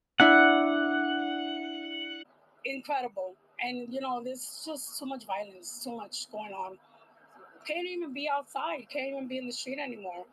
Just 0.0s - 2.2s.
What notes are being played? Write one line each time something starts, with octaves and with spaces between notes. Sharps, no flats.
D4 E4 F#5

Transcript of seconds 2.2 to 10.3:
incredible. And you know, there's just so much violence, so much going on. Can't even be outside. Can't even be in the street anymore.